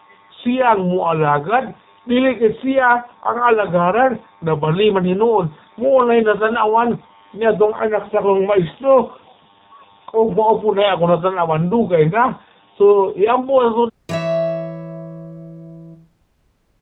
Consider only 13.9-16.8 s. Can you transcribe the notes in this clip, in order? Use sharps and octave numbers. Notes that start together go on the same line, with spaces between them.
E3 C#5 E5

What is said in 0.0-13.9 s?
siya ang mualagad. Dili kay siya ang alagaran na bali man hinuon. Mo na natanawan niya dong anak sa kong maestro. O mao po na ako natanawan dugay na. So iampo ako